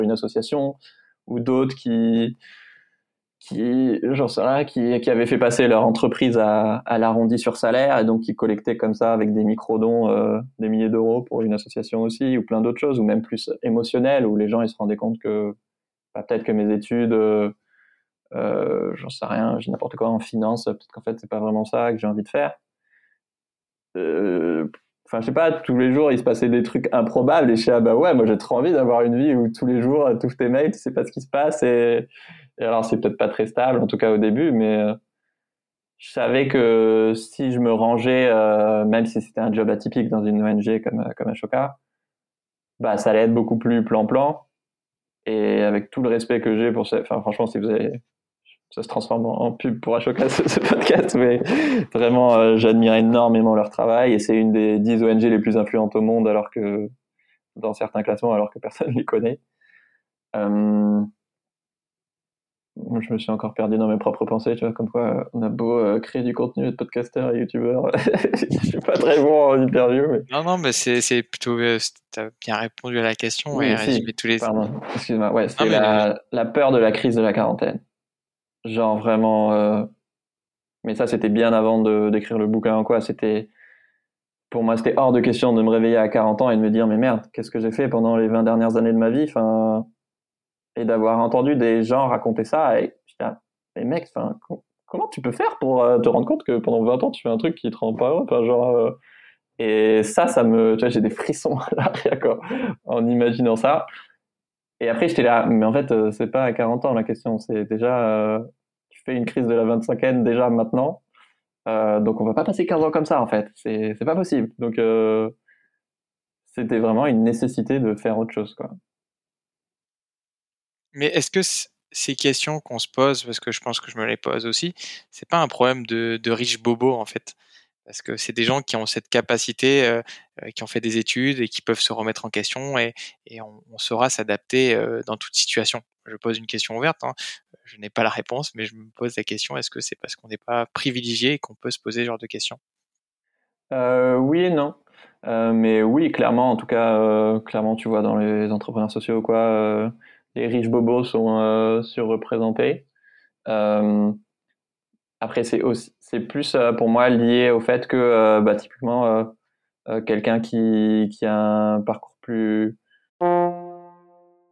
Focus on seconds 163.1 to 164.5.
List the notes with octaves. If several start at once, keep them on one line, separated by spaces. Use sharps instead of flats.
F3